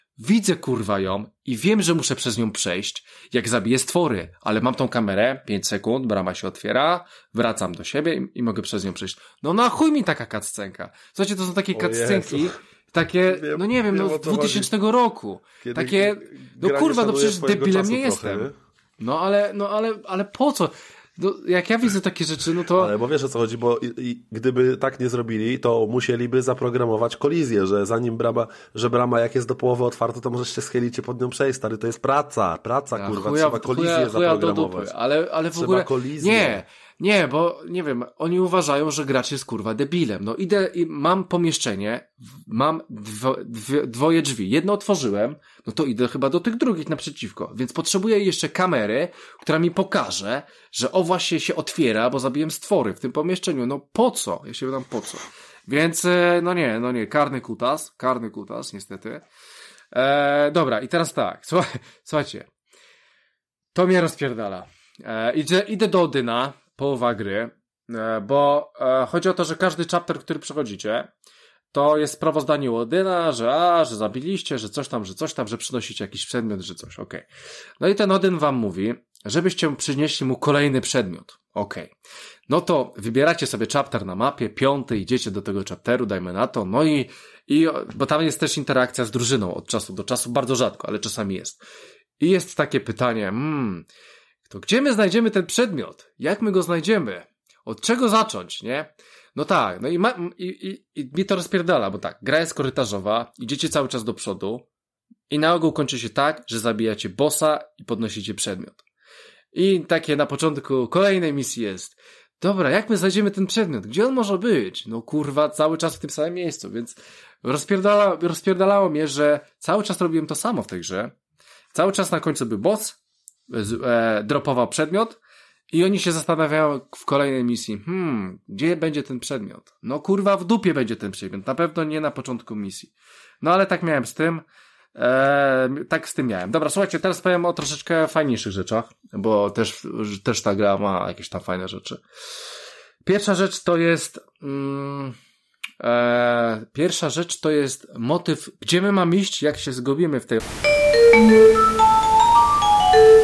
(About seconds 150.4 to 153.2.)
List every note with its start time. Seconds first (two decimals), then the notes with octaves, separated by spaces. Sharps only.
150.64 D5
150.93 A#4
151.13 A3
151.29 A4
151.55 E6
151.79 A5
152.03 A5
152.20 A#5
152.35 D6
152.62 G#5
152.80 F#5
152.93 A4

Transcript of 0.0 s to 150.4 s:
widzę kurwa ją i wiem, że muszę przez nią przejść, jak zabiję stwory. Ale mam tą kamerę, 5 sekund, brama się otwiera, wracam do siebie i, i mogę przez nią przejść. No na chuj mi taka cutscenka. Słuchajcie, to są takie Jezu. takie, no nie wiem, no z co 2000 roku. Kiedy Takie, no kurwa, no przecież debilem nie trochę, jestem. nie? No ale, no ale, ale po co? No, jak ja widzę takie rzeczy, no to... Ale bo wiesz o co chodzi, bo i, i, gdyby tak nie zrobili, to musieliby zaprogramować kolizję, że zanim brama, że brama jak jest do połowy otwarta, to możesz się schylić i pod nią przejść, stary, to jest praca, praca, A kurwa, chuja- trzeba kolizję chuja- chuja zaprogramować. dupy, ale, ale w Trzeba ogóle. kolizję. Nie, nie, bo nie wiem, oni uważają, że gracz jest kurwa debilem. No idę i mam pomieszczenie, mam dwo, dwie, dwoje drzwi. Jedno otworzyłem, no to idę chyba do tych drugich naprzeciwko. Więc potrzebuję jeszcze kamery, która mi pokaże, że o właśnie się otwiera, bo zabiłem stwory w tym pomieszczeniu. No po co? Ja się pytam po co. Więc, e, no nie, no nie, karny kutas, karny kutas, niestety. E, dobra, i teraz tak, słuchaj, słuchajcie. To mnie rozpierdala. E, idę, idę do Odyna, połowa gry, e, bo e, chodzi o to, że każdy chapter, który przechodzicie, to jest sprawozdanie Odyna, że a, że zabiliście, że coś tam, że coś tam, że przynosicie jakiś przedmiot, że coś, okej. No i ten Odyn wam mówi, żebyście przynieśli mu kolejny przedmiot. Okej. No to wybieracie sobie chapter na mapie, piąty, idziecie do tego chapteru, dajmy na to, no i, i, bo tam jest też interakcja z drużyną od czasu do czasu, bardzo rzadko, ale czasami jest. I jest takie pytanie, hmm, to gdzie my znajdziemy ten przedmiot? Jak my go znajdziemy? Od czego zacząć, nie? No tak, no i, ma, i, i, i mi to rozpierdala, bo tak, gra jest korytarzowa, idziecie cały czas do przodu i na ogół kończy się tak, że zabijacie bossa i podnosicie przedmiot. I takie na początku kolejnej misji jest. Dobra, jak my znajdziemy ten przedmiot? Gdzie on może być? No kurwa, cały czas w tym samym miejscu, więc rozpierdala, rozpierdalało mnie, że cały czas robiłem to samo w tej grze. Cały czas na końcu był boss, e, dropował przedmiot i oni się zastanawiają w kolejnej misji, hmm, gdzie będzie ten przedmiot? No kurwa, w dupie będzie ten przedmiot, na pewno nie na początku misji. No ale tak miałem z tym, e, tak z tym miałem. Dobra, słuchajcie, teraz powiem o troszeczkę fajniejszych rzeczach, bo też, też ta gra ma jakieś tam fajne rzeczy. Pierwsza rzecz to jest, mm, e, pierwsza rzecz to jest motyw, gdzie my mamy iść, jak się zgubimy w tej